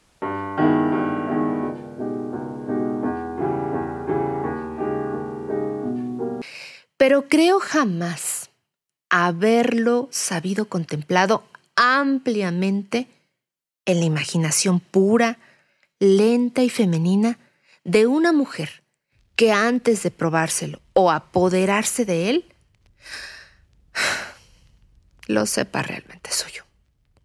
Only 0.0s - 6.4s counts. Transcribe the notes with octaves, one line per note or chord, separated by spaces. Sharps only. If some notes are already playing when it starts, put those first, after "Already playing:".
G2
D#3 G#3 B3 E4
G2
D#3 G#3 B3 E4
C#2
B2 G#3 D#4 G4
C#2
B2 G#3 D#4 G4
E2
C#3 E3 G3
E2
C#3 E3 G3
D#2
C#3 G#3 D#4 G4
D#2
C#3 G#3 D#4 G4
B2
G3 A#3